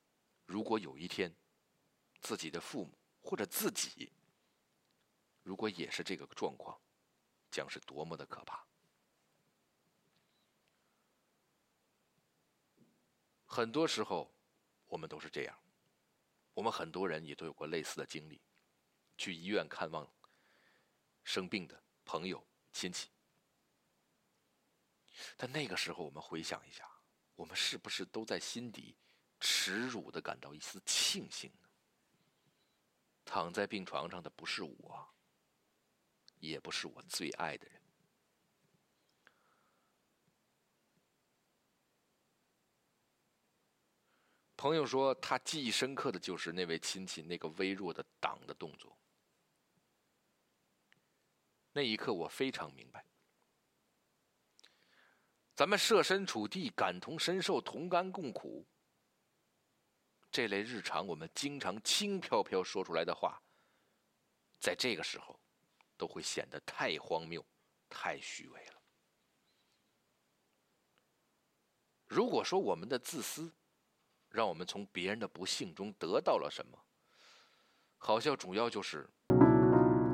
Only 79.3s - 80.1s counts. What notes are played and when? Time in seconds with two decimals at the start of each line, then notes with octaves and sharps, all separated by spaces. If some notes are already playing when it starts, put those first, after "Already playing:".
Already playing: C#2 B2 F#3 C#4 D#4
79.41 D4 E4
79.63 F#4
79.72 D#4 F4